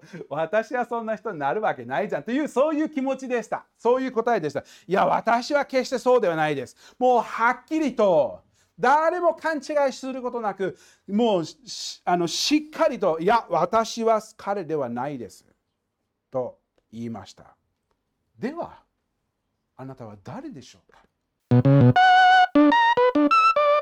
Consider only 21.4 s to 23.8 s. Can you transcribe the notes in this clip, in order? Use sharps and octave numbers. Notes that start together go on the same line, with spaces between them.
B2
C#3
B2
F#5
D4
A#5
B4
D4
E6
D5